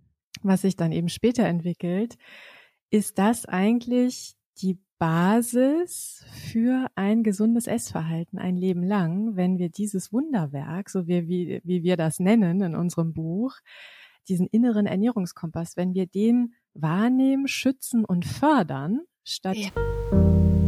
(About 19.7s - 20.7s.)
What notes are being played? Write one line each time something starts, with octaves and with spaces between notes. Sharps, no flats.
G1 A#4
F2 E3 G3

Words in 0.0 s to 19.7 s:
was sich dann eben später entwickelt, ist das eigentlich die Basis für ein gesundes Essverhalten ein Leben lang, wenn wir dieses Wunderwerk, so wie, wie, wie wir das nennen in unserem Buch, diesen inneren Ernährungskompass, wenn wir den wahrnehmen, schützen und fördern, statt ja.